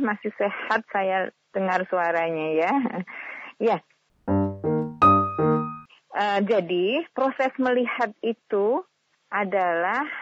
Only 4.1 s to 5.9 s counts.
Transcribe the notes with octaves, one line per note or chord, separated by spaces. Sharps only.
G2
D#3 A#3
G2 D#6
D#3 A#3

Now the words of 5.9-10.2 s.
eh, jadi proses melihat itu adalah